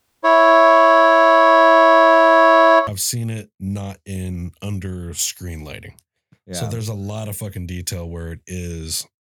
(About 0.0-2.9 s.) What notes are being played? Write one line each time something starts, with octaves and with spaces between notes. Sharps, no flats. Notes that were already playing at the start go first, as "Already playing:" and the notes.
E4 C#5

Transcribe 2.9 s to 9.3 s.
I've seen it not in under screen lighting. yeah. So there's a lot of fucking detail where it is